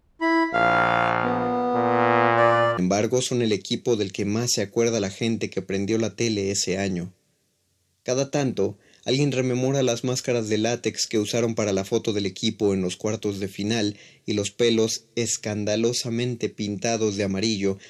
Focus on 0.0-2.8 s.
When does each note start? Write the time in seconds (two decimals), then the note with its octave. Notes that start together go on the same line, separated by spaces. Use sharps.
0.21 E4 B5
0.53 A#1 F5
1.24 B3
1.75 A#2
2.37 D5